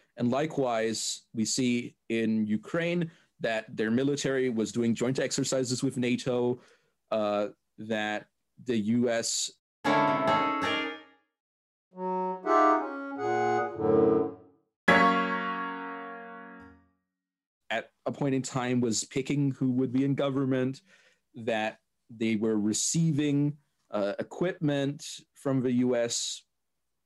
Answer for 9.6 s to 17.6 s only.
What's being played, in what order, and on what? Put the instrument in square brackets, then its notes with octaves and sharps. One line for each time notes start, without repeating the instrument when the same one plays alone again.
[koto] D3 G#3 A#3 C#4 E4 A4
C3
C#4 D#4 G#4 A4
D#4 G#4 A#4 D5
[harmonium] F#3
D#4 F4 G4 G#4 E5 F#5
C#4
A#2 G#4 F#5
F#2 A2 D3
[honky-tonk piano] F#3 A#3 C#4 C#6 G#6 B6